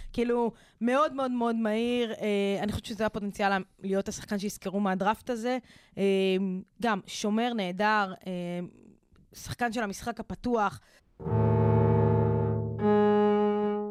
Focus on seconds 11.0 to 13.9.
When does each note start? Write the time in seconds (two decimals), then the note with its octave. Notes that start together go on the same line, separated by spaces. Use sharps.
11.23 D#2 A2
12.81 G#3